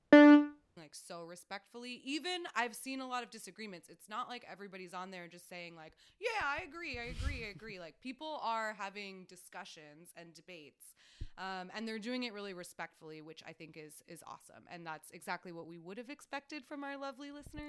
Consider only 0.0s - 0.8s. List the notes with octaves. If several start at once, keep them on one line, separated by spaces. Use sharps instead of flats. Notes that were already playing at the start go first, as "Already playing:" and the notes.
D4